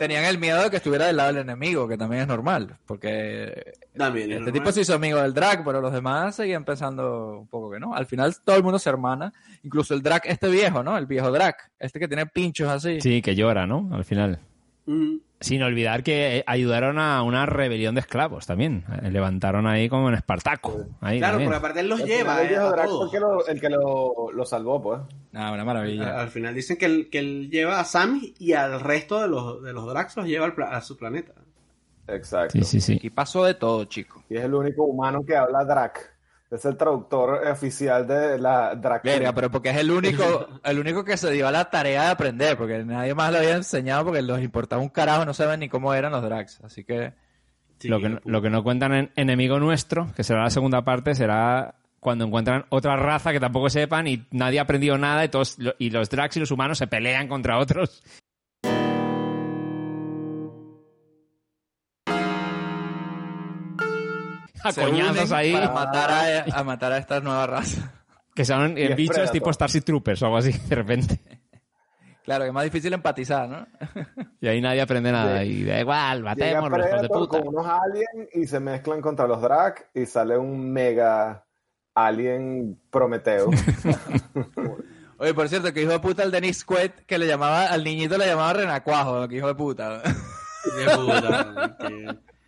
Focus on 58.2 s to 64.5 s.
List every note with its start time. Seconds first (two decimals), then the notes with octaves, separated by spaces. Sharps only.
58.64 A#2 D#3 G3 B3
62.07 E2 E3 F#3 D#4 G#4 F5
63.79 A4 F6